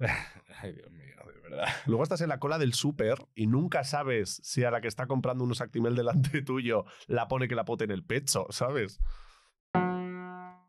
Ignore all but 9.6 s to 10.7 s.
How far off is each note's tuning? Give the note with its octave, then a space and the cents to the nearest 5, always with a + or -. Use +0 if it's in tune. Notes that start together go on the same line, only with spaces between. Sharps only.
F#3 -40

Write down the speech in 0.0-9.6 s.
Ay, Dios mío, de verdad. Luego estás en la cola del súper y nunca sabes si a la que está comprando unos Actimel delante tuyo la pone que la pote en el pecho, ¿sabes?